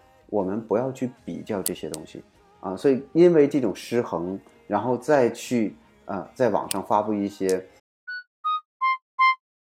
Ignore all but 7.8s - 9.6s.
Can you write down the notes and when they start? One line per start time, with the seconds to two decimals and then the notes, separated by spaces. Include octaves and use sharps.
8.08 F#6
8.44 D#6
8.81 C6
9.19 C6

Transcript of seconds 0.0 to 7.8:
我们不要去比较这些东西啊，所以因为这种失衡。然后再去啊，在网上发布一些